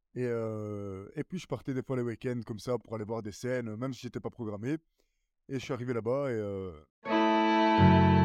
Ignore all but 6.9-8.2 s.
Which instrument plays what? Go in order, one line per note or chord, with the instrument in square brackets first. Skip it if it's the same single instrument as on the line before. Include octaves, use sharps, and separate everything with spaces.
[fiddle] A3 E4 [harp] C#5 D#5
[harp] F#2 C#3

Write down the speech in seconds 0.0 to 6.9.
Et, et puis, je partais des fois les week-ends comme ça pour aller voir des scènes, même si j'étais pas programmé. Et je suis arrivé là-bas et,